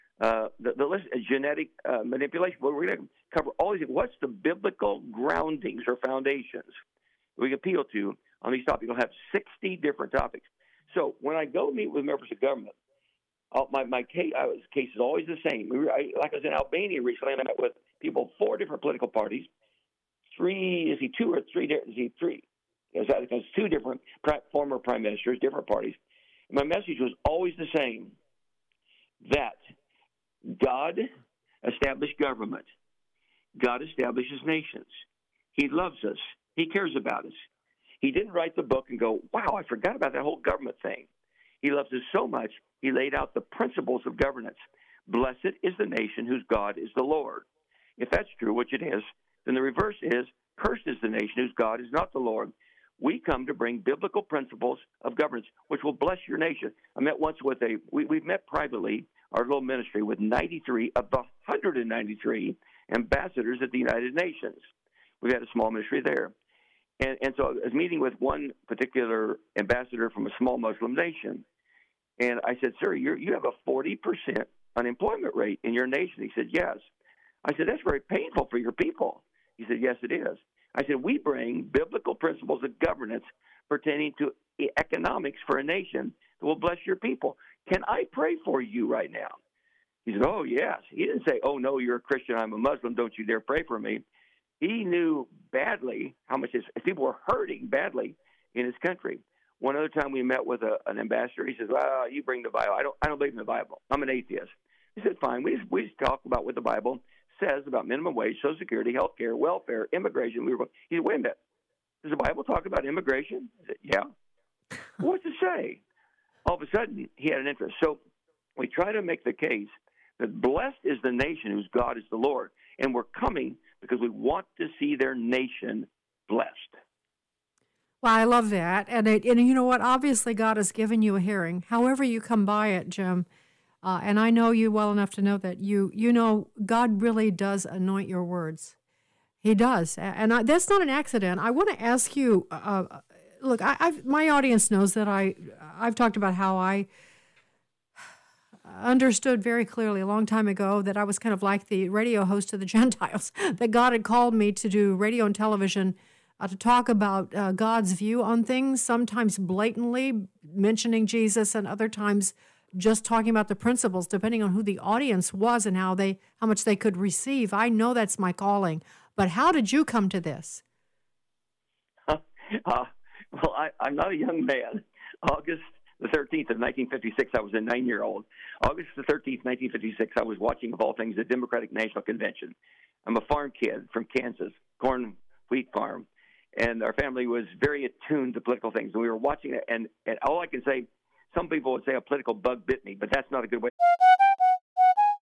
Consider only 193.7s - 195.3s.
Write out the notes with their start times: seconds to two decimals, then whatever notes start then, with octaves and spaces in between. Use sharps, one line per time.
193.80 F5
194.00 F#5
194.19 G5
194.40 F#5
194.78 F#5
194.97 G#5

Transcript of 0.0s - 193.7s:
uh, the, the list, uh, genetic uh, manipulation. We're going to cover all these. What's the biblical groundings or foundations we appeal to on these topics? We'll have 60 different topics. So when I go meet with members of government, I'll, my my case, uh, case is always the same. We were, I, like I was in Albania recently, and I met with people four different political parties. Three is he two or three? Is he three? It's two different former prime ministers, different parties. And My message was always the same that God established government, God establishes nations. He loves us, He cares about us. He didn't write the book and go, wow, I forgot about that whole government thing. He loves us so much, he laid out the principles of governance. Blessed is the nation whose God is the Lord. If that's true, which it is, then the reverse is cursed is the nation whose God is not the Lord. We come to bring biblical principles of governance, which will bless your nation. I met once with a, we, we've met privately, our little ministry, with 93 of the 193 ambassadors at the United Nations. We've had a small ministry there. And, and so I was meeting with one particular ambassador from a small Muslim nation. And I said, Sir, you you have a 40% unemployment rate in your nation. He said, Yes. I said, That's very painful for your people. He said, Yes, it is. I said, We bring biblical principles of governance pertaining to economics for a nation that will bless your people. Can I pray for you right now? He said, Oh, yes. He didn't say, Oh, no, you're a Christian, I'm a Muslim, don't you dare pray for me. He knew badly how much his people were hurting badly in his country. One other time we met with a, an ambassador, he says, "Well, you bring the Bible. I don't. I don't believe in the Bible. I'm an atheist." He said, "Fine. We just, we just talk about what the Bible says about minimum wage, Social Security, health care, welfare, immigration." We were. He said, "Wait a minute. Does the Bible talk about immigration?" I said, "Yeah." What's it say? All of a sudden, he had an interest. So we try to make the case that blessed is the nation whose God is the Lord, and we're coming because we want to see their nation blessed. Well, I love that, and it, and you know what? Obviously, God has given you a hearing. However, you come by it, Jim, uh, and I know you well enough to know that you you know God really does anoint your words. He does, and I, that's not an accident. I want to ask you. Uh, uh look, I, I've, my audience knows that I I've talked about how I understood very clearly a long time ago that I was kind of like the radio host of the Gentiles, that God had called me to do radio and television uh, to talk about uh, God's view on things, sometimes blatantly mentioning Jesus, and other times just talking about the principles, depending on who the audience was and how they how much they could receive. I know that's my calling, but how did you come to this? Uh, well, I, I'm not a young man. August the 13th of 1956, I was a nine year old. August the 13th, 1956, I was watching, of all things, the Democratic National Convention. I'm a farm kid from Kansas, corn wheat farm and our family was very attuned to political things. And we were watching it, and, and all I can say, some people would say a political bug bit me, but that's not a good way